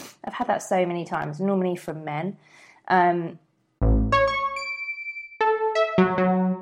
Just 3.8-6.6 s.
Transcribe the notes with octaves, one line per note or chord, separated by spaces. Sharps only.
A1
C#5
C#6
D7
A4
E5
F#3
F#3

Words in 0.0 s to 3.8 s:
I've had that so many times, normally from men. Um,